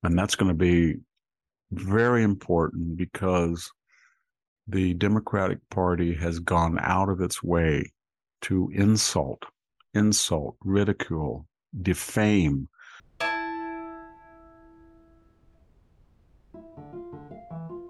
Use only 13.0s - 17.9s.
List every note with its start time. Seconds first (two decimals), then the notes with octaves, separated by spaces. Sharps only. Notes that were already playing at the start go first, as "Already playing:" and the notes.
13.20 E4 A5
16.54 E4
16.77 D3
16.93 F4
17.12 D3
17.31 F5
17.50 E3
17.69 F4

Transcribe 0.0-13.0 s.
And that's going to be very important because the Democratic Party has gone out of its way to insult, insult, ridicule, defame